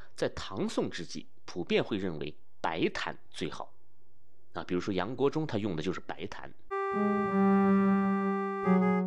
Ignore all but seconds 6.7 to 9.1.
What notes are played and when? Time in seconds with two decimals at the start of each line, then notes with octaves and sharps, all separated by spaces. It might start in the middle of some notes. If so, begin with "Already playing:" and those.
Already playing: G4
6.93 G#3
7.27 G3
8.64 F#3 G#4
8.81 G#4